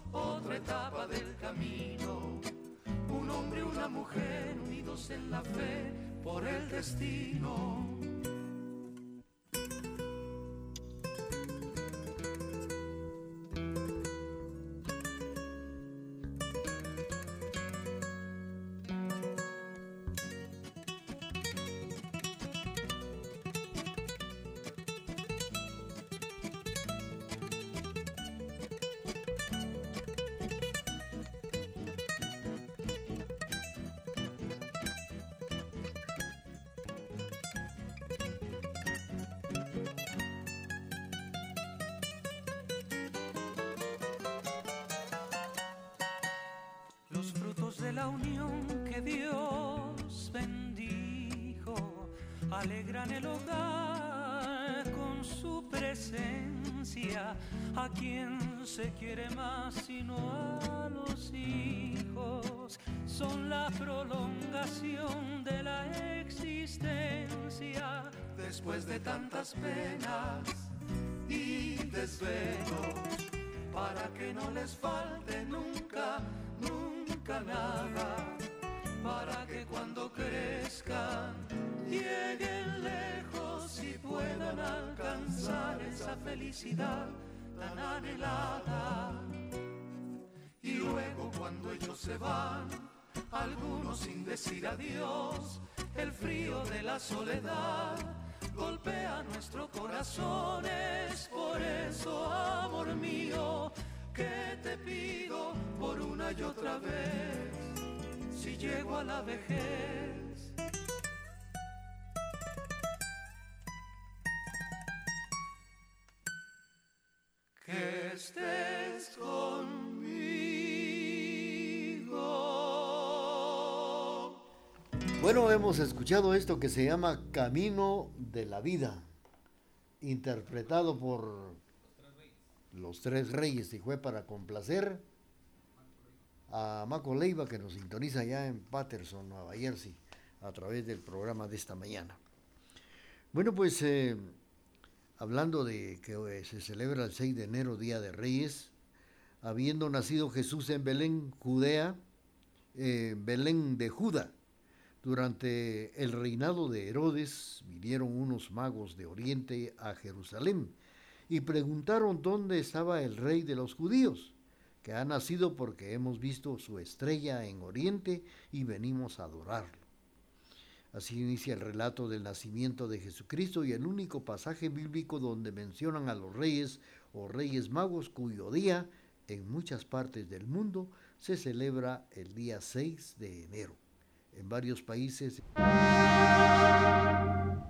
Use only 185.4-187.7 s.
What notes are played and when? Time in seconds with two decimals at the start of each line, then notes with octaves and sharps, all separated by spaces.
185.58 F#1 C#2 G3 D#4 G4 F5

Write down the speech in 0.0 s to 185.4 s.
otra etapa del camino. Un hombre y una mujer unidos en la fe por el destino. La unión que Dios bendijo alegran el hogar con su presencia. A quien se quiere más sino a los hijos, son la prolongación de la existencia. Después de tantas penas y desvelos, para que no les falte nunca nada, para que cuando crezcan lleguen lejos y puedan alcanzar esa felicidad tan anhelada. Y luego cuando ellos se van, algunos sin decir adiós, el frío de la soledad golpea nuestro corazón. Es por eso, amor mío, que te pido una y otra vez, si llego a la vejez. Que estés conmigo. Bueno, hemos escuchado esto que se llama Camino de la Vida, interpretado por los tres reyes y fue para complacer a Maco Leiva que nos sintoniza ya en Patterson, Nueva Jersey, a través del programa de esta mañana. Bueno, pues eh, hablando de que eh, se celebra el 6 de enero, Día de Reyes, habiendo nacido Jesús en Belén, Judea, eh, Belén de Judá, durante el reinado de Herodes vinieron unos magos de Oriente a Jerusalén y preguntaron dónde estaba el rey de los judíos, que ha nacido porque hemos visto su estrella en Oriente y venimos a adorarlo. Así inicia el relato del nacimiento de Jesucristo y el único pasaje bíblico donde mencionan a los reyes o reyes magos cuyo día en muchas partes del mundo se celebra el día 6 de enero. En varios países,